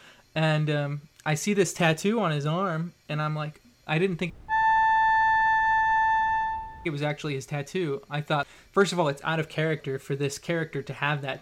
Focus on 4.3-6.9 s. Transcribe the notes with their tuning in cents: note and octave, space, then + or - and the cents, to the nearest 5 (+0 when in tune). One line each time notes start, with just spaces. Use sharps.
A5 +10